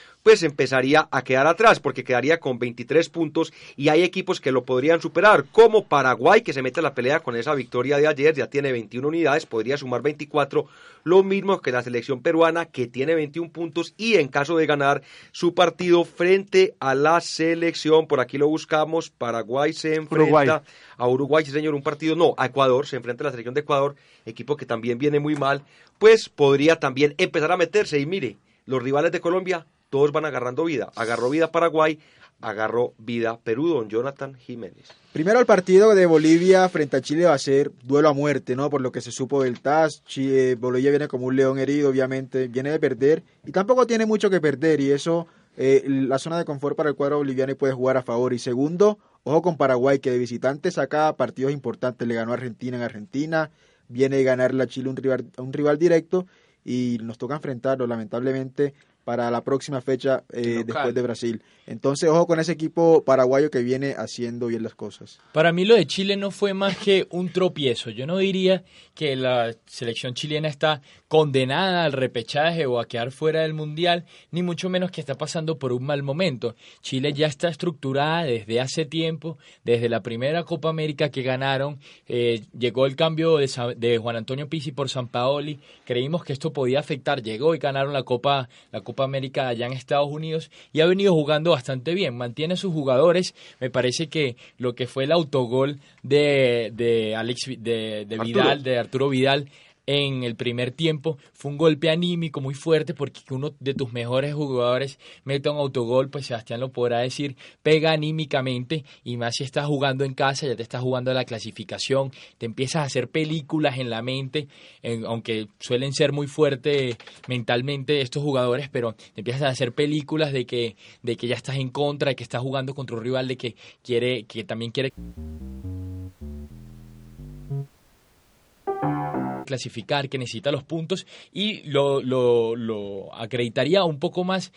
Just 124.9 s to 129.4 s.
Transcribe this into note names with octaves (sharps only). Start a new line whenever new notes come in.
A#1
D#2
C2
F#2
D2
E1
G1
C#3
G4
D2
C2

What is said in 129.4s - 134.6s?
clasificar, que necesita los puntos y lo, lo, lo acreditaría un poco más